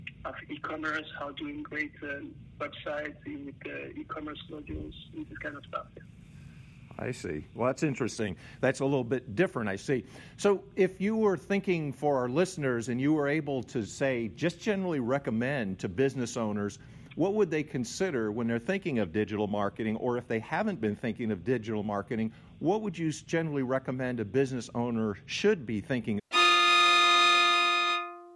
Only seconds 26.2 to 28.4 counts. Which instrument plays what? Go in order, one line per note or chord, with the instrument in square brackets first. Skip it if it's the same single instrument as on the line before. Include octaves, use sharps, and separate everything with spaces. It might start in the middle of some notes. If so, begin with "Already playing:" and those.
[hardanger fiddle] F4 D#6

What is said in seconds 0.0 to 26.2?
of e-commerce, how to integrate uh, websites with uh, e-commerce modules, and this kind of stuff. Yeah. I see. Well, that's interesting. That's a little bit different, I see. So, if you were thinking for our listeners and you were able to say, just generally recommend to business owners, what would they consider when they're thinking of digital marketing, or if they haven't been thinking of digital marketing, what would you generally recommend a business owner should be thinking